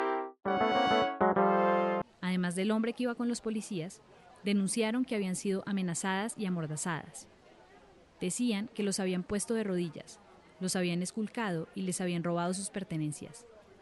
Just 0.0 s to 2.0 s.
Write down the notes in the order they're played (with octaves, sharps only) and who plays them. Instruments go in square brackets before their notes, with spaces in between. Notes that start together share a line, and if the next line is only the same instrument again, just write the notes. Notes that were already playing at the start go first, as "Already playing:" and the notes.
Already playing: [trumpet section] C4 E4 G4 A#4
[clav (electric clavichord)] G3 A3 [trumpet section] C#4 E4 A4 C#5 F#5
[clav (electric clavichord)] A3 B3
A#3 C4
A3 B3
F#3 G#3
[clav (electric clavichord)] F3 G3 [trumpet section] F4 A4 C5 D#5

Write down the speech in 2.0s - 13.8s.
además del hombre que iba con los policías, denunciaron que habían sido amenazadas y amordazadas. Decían que los habían puesto de rodillas, los habían esculcado y les habían robado sus pertenencias.